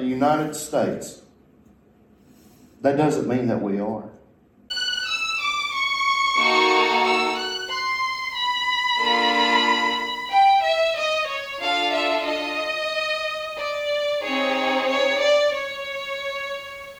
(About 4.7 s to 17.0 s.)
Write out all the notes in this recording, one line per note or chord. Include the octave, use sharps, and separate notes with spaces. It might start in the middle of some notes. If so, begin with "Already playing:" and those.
Already playing: F#6
E6
D6
C#6
A#3 D#4 F#4 A4
E6
F#6
C6
B5
A#3 D4 F4 A4
G5
E5
D#5
C#5
D4 F4 A4 F5
E5
D#5
D5
C4 D#4 G#4 C#5
C#5
D5
C#5